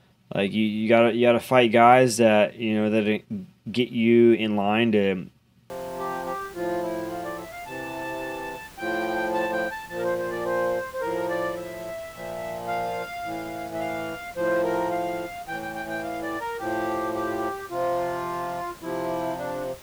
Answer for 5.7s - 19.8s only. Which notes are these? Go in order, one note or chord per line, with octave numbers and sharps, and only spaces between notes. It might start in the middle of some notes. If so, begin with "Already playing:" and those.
Already playing: C3 F3
G4
G4
A2 F3 F4
E4
F4
D5
E5
F5
C3 E3 A5
A2 F3 G5
A5
G5
A5
A#2 F3 A5
A#4
C5
C5
D5
C5
C5
A2 F3 A#4
D5
E5
A#2 F3
F5
A2 E3
E5
F5
A2 F3 C5
A#4
F5
A2 E3 G5
G5
G5
G5
F5
D5
A#4
A2 F3 G4
G4
C3 F3 F4
C3 F3 E4
D4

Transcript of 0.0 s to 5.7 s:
Like you, you gotta you gotta fight guys that you know that uh, get you in line to